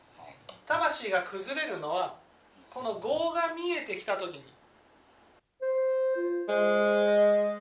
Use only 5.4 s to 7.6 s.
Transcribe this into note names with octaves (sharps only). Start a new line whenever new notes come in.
C5
F4
G#3 C5
D#5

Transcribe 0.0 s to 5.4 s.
はい。魂が崩れるのはこの業が見えてきた時に、